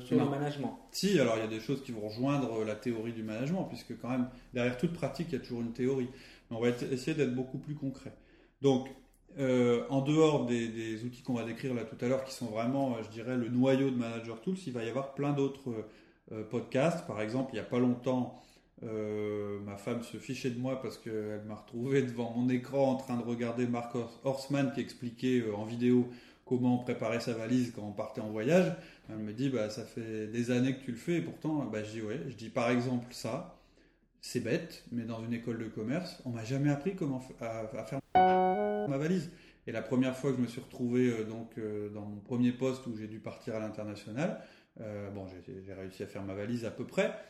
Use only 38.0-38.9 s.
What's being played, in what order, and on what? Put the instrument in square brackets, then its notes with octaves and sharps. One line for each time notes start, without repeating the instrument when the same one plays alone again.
[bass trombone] F#3 [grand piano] F#5
[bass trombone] G#3